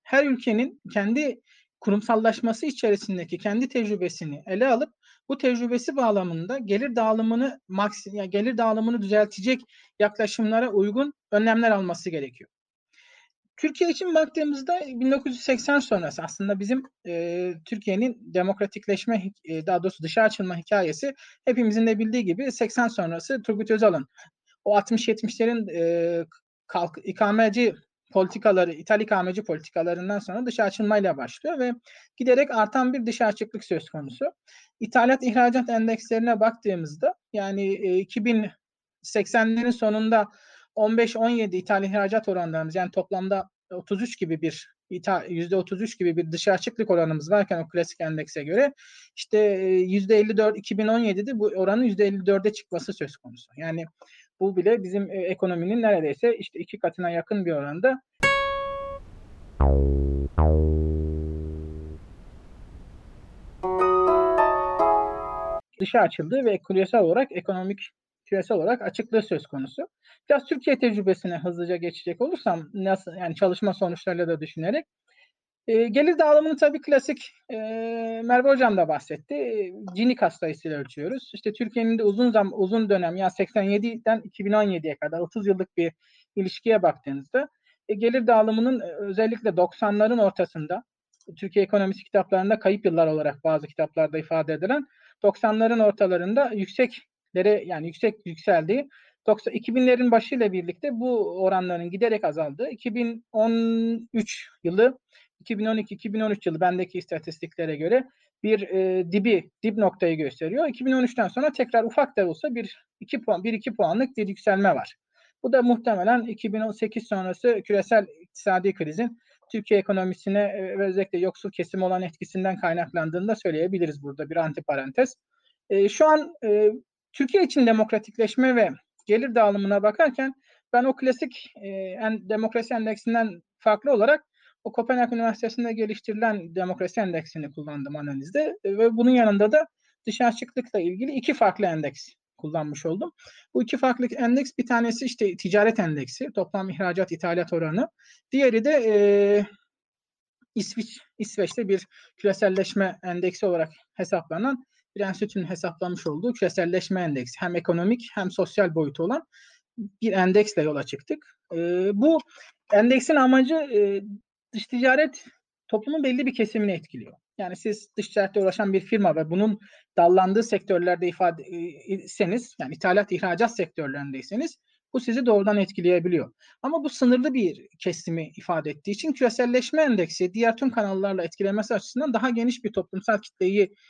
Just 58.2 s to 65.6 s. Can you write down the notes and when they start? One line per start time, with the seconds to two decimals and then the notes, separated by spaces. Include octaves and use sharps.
58.23 C#5
59.60 C#2
60.38 D#2
63.63 F#3
63.78 F#4 F#5 B5 D#6
64.07 E4 E6
64.38 C#5 D#5 A5 A#5
64.79 E4 G#4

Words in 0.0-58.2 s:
Her ülkenin kendi kurumsallaşması içerisindeki kendi tecrübesini ele alıp bu tecrübesi bağlamında gelir dağılımını maksim yani gelir dağılımını düzeltecek yaklaşımlara uygun önlemler alması gerekiyor. Türkiye için baktığımızda 1980 sonrası aslında bizim e, Türkiye'nin demokratikleşme e, daha doğrusu dışa açılma hikayesi hepimizin de bildiği gibi 80 sonrası Turgut Özal'ın o 60-70'lerin e, kalk, ikameci politikaları, İthal ikameci politikalarından sonra dışa açılmayla başlıyor ve giderek artan bir dışa açıklık söz konusu. İthalat ihracat endekslerine baktığımızda yani e, 2080'lerin sonunda 15-17 ithal ihracat oranlarımız yani toplamda 33 gibi bir %33 gibi bir dışa açıklık oranımız varken o klasik endekse göre işte %54 2017'de bu oranın %54'e çıkması söz konusu. Yani bu bile bizim ekonominin neredeyse işte iki katına yakın bir oranda